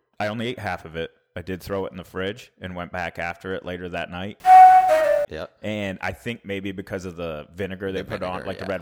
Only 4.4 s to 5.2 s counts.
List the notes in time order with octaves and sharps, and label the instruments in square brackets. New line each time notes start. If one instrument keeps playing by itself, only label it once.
[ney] F#5
D#5
D5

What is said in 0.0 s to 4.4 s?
I only ate half of it. I did throw it in the fridge and went back after it later that night.